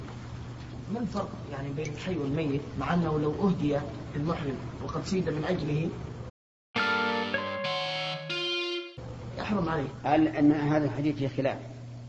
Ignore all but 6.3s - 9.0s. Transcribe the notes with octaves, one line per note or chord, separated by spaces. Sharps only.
G2 A#3 A4 F6
C#5 C6
D#3 F#5
F4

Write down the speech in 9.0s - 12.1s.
يحرم عليه؟ قال أن هذا الحديث فيه خلاف.